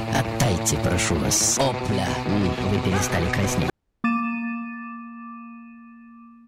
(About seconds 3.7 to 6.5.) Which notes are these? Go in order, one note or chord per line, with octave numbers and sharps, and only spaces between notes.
A#3 D6 A6 D#7 E7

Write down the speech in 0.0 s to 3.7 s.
Оттайте, прошу вас, опля. Вы перестали краснеть.